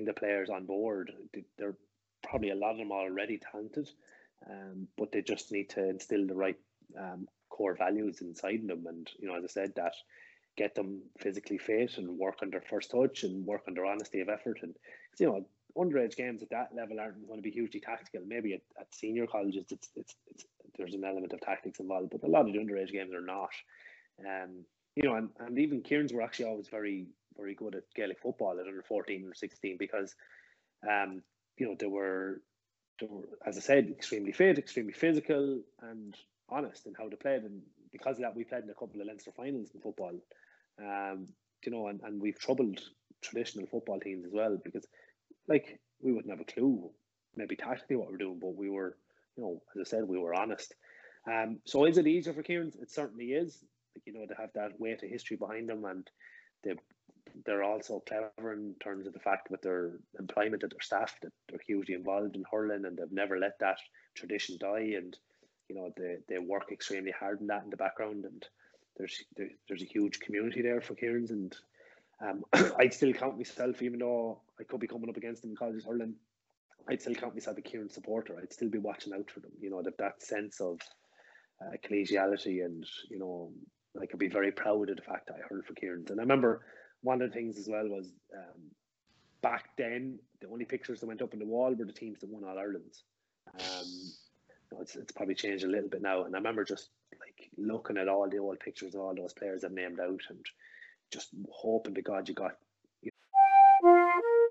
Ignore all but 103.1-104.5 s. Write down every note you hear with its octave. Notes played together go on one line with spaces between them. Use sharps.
G5
F4
A#4